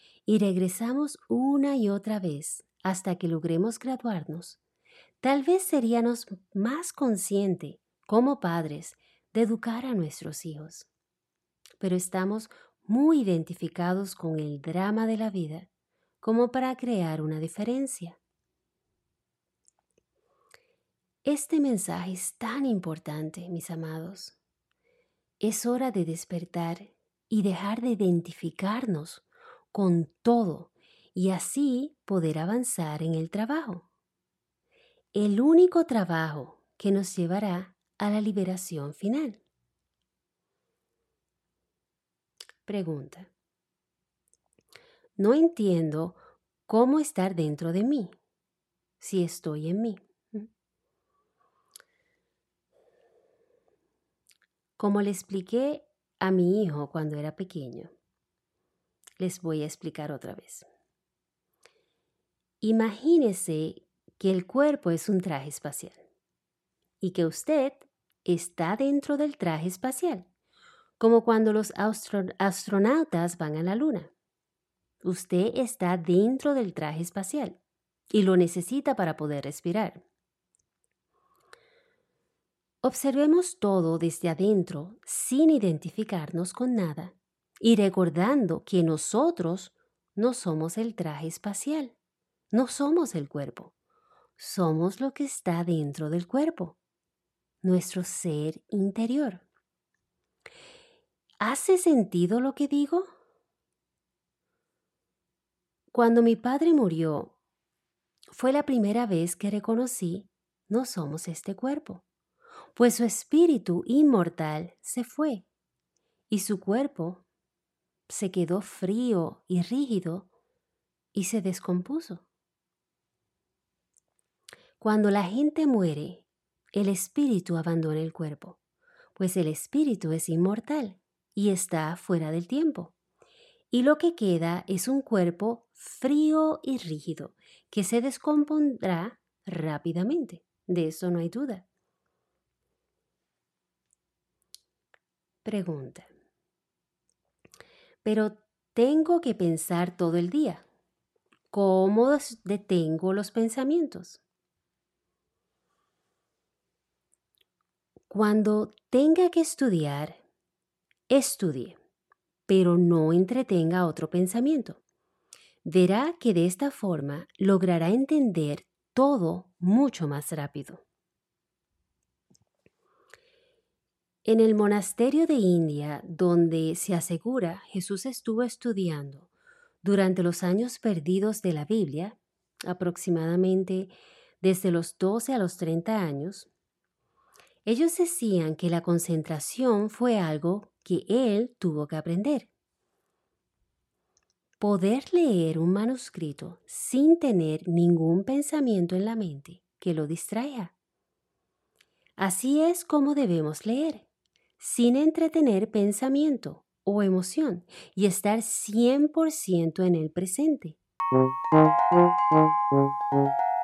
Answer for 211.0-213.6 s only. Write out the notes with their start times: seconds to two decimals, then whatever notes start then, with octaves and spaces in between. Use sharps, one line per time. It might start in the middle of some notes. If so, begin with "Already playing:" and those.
Already playing: A#5 C#6
211.12 C3
211.44 A#5
211.52 D#3 G#5 C6
211.65 F5 G#5
211.79 F#5 A#5
211.92 F3 G#5 C6
212.18 G#5 C6
212.32 D#3 G#5 C6
212.72 C#3
213.01 G#5
213.12 C#3 F#5 A#5
213.25 F5 G#5
213.39 F#5 A#5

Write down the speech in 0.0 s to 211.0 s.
y regresamos una y otra vez hasta que logremos graduarnos, tal vez seríamos más conscientes como padres de educar a nuestros hijos. Pero estamos muy identificados con el drama de la vida como para crear una diferencia. Este mensaje es tan importante, mis amados. Es hora de despertar y dejar de identificarnos con todo y así poder avanzar en el trabajo. El único trabajo que nos llevará a la liberación final. Pregunta. No entiendo cómo estar dentro de mí si estoy en mí. Como le expliqué a mi hijo cuando era pequeño, les voy a explicar otra vez. Imagínese que el cuerpo es un traje espacial y que usted está dentro del traje espacial, como cuando los astronautas van a la luna. Usted está dentro del traje espacial y lo necesita para poder respirar. Observemos todo desde adentro sin identificarnos con nada y recordando que nosotros no somos el traje espacial, no somos el cuerpo, somos lo que está dentro del cuerpo, nuestro ser interior. ¿Hace sentido lo que digo? Cuando mi padre murió, fue la primera vez que reconocí no somos este cuerpo, pues su espíritu inmortal se fue y su cuerpo se quedó frío y rígido y se descompuso. Cuando la gente muere, el espíritu abandona el cuerpo, pues el espíritu es inmortal y está fuera del tiempo. Y lo que queda es un cuerpo frío y rígido que se descompondrá rápidamente. De eso no hay duda. Pregunta. Pero tengo que pensar todo el día. ¿Cómo detengo los pensamientos? Cuando tenga que estudiar, estudie, pero no entretenga otro pensamiento. Verá que de esta forma logrará entender todo mucho más rápido. En el monasterio de India, donde se asegura Jesús estuvo estudiando durante los años perdidos de la Biblia, aproximadamente desde los 12 a los 30 años, ellos decían que la concentración fue algo que él tuvo que aprender. Poder leer un manuscrito sin tener ningún pensamiento en la mente que lo distraiga. Así es como debemos leer sin entretener pensamiento o emoción y estar 100% en el presente,